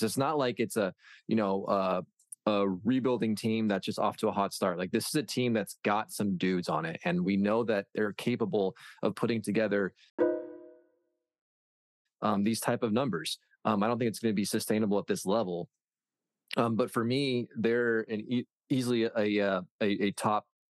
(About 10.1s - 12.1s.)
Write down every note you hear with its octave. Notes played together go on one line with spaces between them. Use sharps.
D#4 F4 B4 C5 D#5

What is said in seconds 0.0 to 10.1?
It's not like it's a, you know, uh, a rebuilding team that's just off to a hot start. Like this is a team that's got some dudes on it, and we know that they're capable of putting together